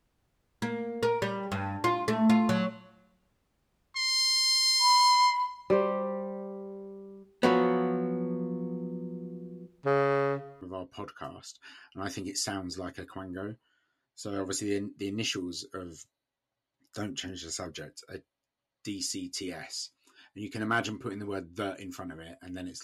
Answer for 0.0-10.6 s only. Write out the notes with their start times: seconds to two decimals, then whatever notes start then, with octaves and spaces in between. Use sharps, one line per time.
0.62 A#3
1.03 A#4
1.22 G3
1.52 G2
1.84 F4
2.08 A3
2.30 F4
2.49 F#3
3.97 C6
4.81 B5
5.70 G3 G4 C5
7.43 F3 F#3 B3
9.86 C#3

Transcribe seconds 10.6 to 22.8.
of our podcast, and I think it sounds like a Quango. So obviously, the, the initials of "Don't change the subject" are DCTS, and you can imagine putting the word "the" in front of it, and then it's